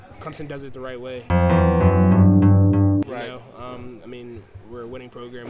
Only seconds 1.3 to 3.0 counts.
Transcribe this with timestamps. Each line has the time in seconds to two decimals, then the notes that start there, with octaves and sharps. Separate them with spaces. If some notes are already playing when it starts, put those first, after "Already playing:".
Already playing: F2
1.49 E2
1.80 F#2
2.11 G2
2.42 G2
2.73 G2